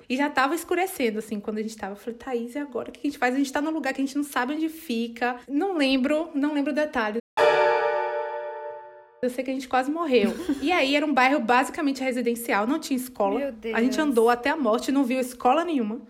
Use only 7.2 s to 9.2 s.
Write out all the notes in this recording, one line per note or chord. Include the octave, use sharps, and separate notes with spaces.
F#4 A4 A#4 D5 G#5 A5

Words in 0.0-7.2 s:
E já tava escurecendo, assim, quando a gente tava. Eu falei, Thaís, e agora? O que a gente faz? A gente tá num lugar que a gente não sabe onde fica. Não lembro, não lembro detalhes.